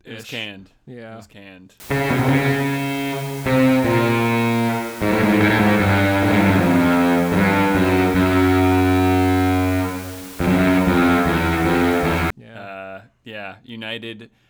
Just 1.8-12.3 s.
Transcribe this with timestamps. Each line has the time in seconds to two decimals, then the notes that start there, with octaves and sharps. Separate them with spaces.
1.90 C#3
2.11 B2
2.19 C3
2.29 C#3
3.46 C3
3.84 A#2
5.02 G#2
5.12 A2
5.23 G#2
5.40 G#2
5.50 A2
5.60 G#2
5.80 G2
6.23 A2
6.32 G#2
6.40 G2
6.49 F#2
6.58 F2
7.32 G#2
7.36 G2
7.75 F#2
8.14 F#2
10.40 F2
10.48 F#2
10.87 F2
11.26 E2
11.64 F2
12.03 E2